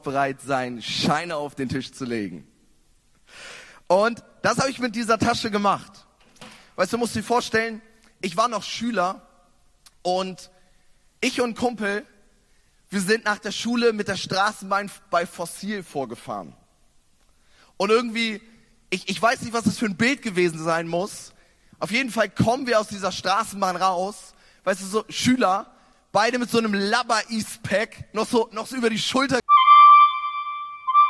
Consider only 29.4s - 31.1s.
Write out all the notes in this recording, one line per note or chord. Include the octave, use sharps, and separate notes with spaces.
D6
C6
D6
C6
D6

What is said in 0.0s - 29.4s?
bereit sein, Scheine auf den Tisch zu legen. Und das habe ich mit dieser Tasche gemacht. Weißt du, musst dir vorstellen, ich war noch Schüler und ich und Kumpel, wir sind nach der Schule mit der Straßenbahn bei Fossil vorgefahren. Und irgendwie, ich, ich weiß nicht, was das für ein Bild gewesen sein muss. Auf jeden Fall kommen wir aus dieser Straßenbahn raus. Weißt du, so Schüler, Beide mit so einem Labber East-Pack, noch so, noch so über die Schulter